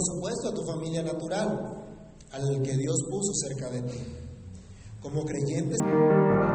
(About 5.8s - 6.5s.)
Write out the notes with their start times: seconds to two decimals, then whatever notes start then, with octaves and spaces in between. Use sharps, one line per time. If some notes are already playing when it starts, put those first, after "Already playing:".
Already playing: D#3 G3 A#3
5.93 D#3
6.10 G3
6.30 A#1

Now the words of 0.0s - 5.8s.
supuesto a tu familia natural, al que Dios puso cerca de ti. Como creyente